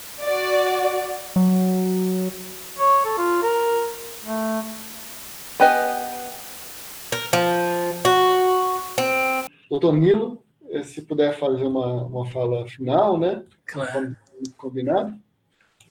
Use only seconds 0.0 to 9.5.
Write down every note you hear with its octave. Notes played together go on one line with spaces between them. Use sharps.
F#4 D5
F#3
C#5
A4
F4
A#4
A3
B3 G4 B4 D#5 G#5
A#4
F3
F#4
C4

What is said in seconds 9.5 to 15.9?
doutor Nilo, é, se puder fazer uma, uma fala final, né? Claro. Combinado?